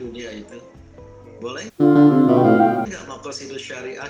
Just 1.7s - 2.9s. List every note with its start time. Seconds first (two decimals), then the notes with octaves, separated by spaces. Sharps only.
1.79 D3 F4
1.95 D3
2.11 C3
2.28 B2 E5
2.37 G5
2.44 A2 F5
2.60 G5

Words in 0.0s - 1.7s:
dunia itu boleh